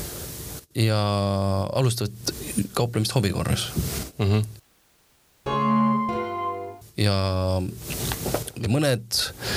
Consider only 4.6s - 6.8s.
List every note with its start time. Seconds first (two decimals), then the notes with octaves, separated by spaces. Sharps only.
5.46 C#3 A3 G#4 C#5 C6
6.09 G2 B3 F4